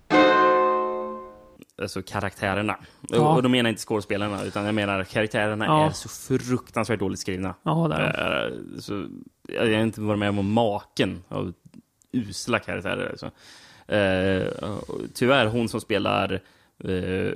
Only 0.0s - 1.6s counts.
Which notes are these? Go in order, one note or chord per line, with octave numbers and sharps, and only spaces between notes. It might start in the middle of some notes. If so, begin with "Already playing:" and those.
A3 D#4 F#4 C5